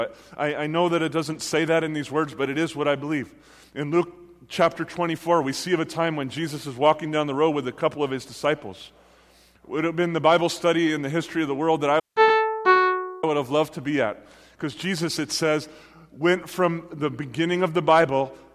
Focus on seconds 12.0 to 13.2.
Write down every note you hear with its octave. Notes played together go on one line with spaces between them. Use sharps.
A4
F#4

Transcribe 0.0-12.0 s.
I, I, I know that it doesn't say that in these words, but it is what I believe. In Luke chapter 24, we see of a time when Jesus is walking down the road with a couple of his disciples. It would have been the Bible study in the history of the world that I